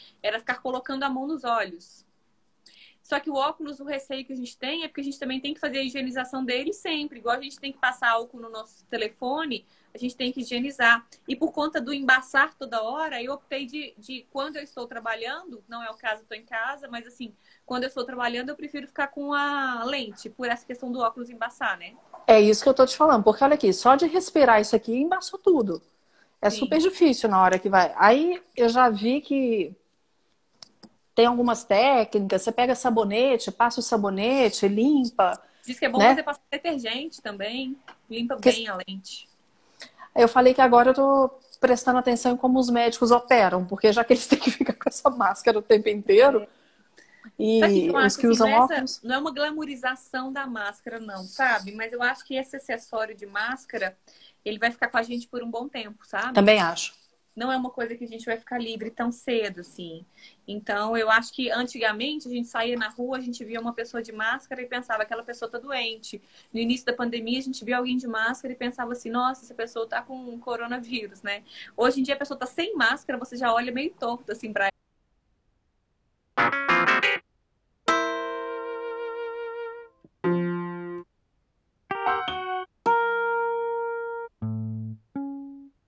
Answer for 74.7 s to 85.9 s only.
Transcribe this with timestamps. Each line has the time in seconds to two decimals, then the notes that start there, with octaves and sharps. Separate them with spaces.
76.38 A#2 C#3 F#3 B3 C#4 D4
76.52 C#4
76.69 E3 F3 A#3 C4 F4
76.87 G3 G#3 A#3 C4 F#4 E5
77.03 G4 G#4 A#4 B4 C#5
77.88 E4 A#4 C5 E6
80.24 F3
81.91 G4 A#4
82.06 F#5 C6 E6 G6
82.28 F#4 G7
82.86 A#4
84.42 A2
85.16 C#4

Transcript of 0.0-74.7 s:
era ficar colocando a mão nos olhos. Só que o óculos, o receio que a gente tem é porque a gente também tem que fazer a higienização dele sempre. Igual a gente tem que passar álcool no nosso telefone, a gente tem que higienizar. E por conta do embaçar toda hora, eu optei de, de quando eu estou trabalhando, não é o caso, estou em casa, mas assim, quando eu estou trabalhando, eu prefiro ficar com a lente, por essa questão do óculos embaçar, né? É isso que eu tô te falando, porque olha aqui, só de respirar isso aqui embaçou tudo. É Sim. super difícil na hora que vai. Aí eu já vi que tem algumas técnicas, você pega sabonete, passa o sabonete, limpa. Diz que é bom né? você passar detergente também, limpa que... bem a lente. Eu falei que agora eu tô prestando atenção em como os médicos operam, porque já que eles têm que ficar com essa máscara o tempo inteiro. É. E os que usam assim, óculos. Não é uma glamorização da máscara, não, sabe? Mas eu acho que esse acessório de máscara ele vai ficar com a gente por um bom tempo, sabe? Também acho não é uma coisa que a gente vai ficar livre tão cedo, assim. Então, eu acho que antigamente a gente saía na rua, a gente via uma pessoa de máscara e pensava, aquela pessoa tá doente. No início da pandemia, a gente via alguém de máscara e pensava assim, nossa, essa pessoa tá com coronavírus, né? Hoje em dia a pessoa tá sem máscara, você já olha meio torto, assim, pra